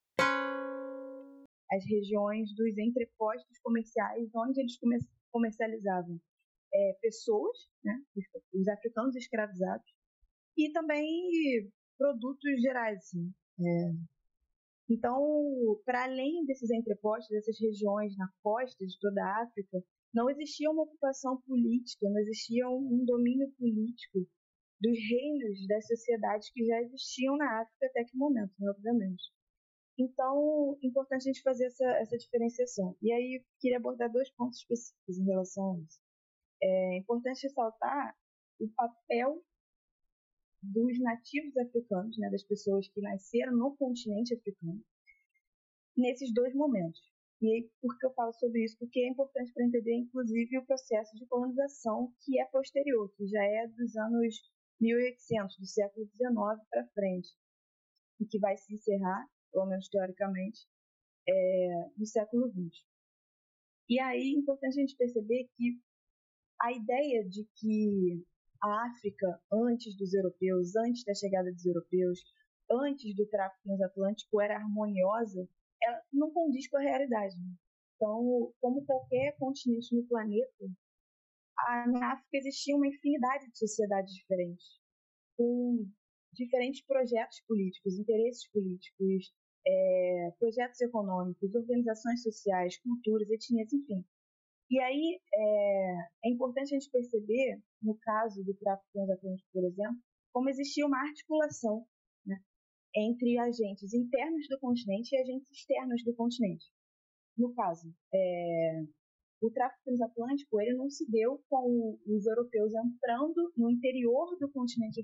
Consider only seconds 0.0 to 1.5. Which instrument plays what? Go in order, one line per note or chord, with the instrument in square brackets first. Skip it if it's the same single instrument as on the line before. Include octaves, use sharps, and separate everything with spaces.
[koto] C#4 B4 [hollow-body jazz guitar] C5 C6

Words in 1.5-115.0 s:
as regiões dos entrepostos comerciais, onde eles comercializavam é, pessoas, né, os, os, africanos escravizados, e também produtos gerais. Assim, é. Então, para além desses entrepostos, dessas regiões na costa de toda a África, não existia uma ocupação política, não existia um domínio político dos reinos das sociedades que já existiam na África até que momento, né, obviamente. Então, é importante a gente fazer essa, essa diferenciação. E aí, queria abordar dois pontos específicos em relação a isso. É importante ressaltar o papel dos nativos africanos, né, das pessoas que nasceram no continente africano, nesses dois momentos. E por que eu falo sobre isso? Porque é importante para entender, inclusive, o processo de colonização que é posterior, que já é dos anos 1800, do século XIX para frente, e que vai se encerrar, pelo menos teoricamente, é, no século XX. E aí é importante a gente perceber que a ideia de que a África, antes dos europeus, antes da chegada dos europeus, antes do tráfico transatlântico, era harmoniosa, ela não condiz com a realidade. Então, como qualquer continente no planeta, na África existia uma infinidade de sociedades diferentes, com diferentes projetos políticos, interesses políticos, é, projetos econômicos, organizações sociais, culturas, etnias, enfim. E aí é, é, importante a gente perceber, no caso do tráfico transatlântico, por exemplo, como existia uma articulação entre agentes internos do continente e agentes externos do continente. No caso, é, o tráfico transatlântico ele não se deu com os europeus entrando no interior do continente